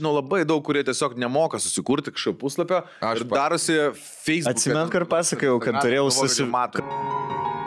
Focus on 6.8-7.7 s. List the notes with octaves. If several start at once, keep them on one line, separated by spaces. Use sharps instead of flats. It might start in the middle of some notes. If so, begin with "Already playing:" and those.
Already playing: D#2 C#3 G#5 A#5
A#5
C#3
B5
D#2 A#5
G#5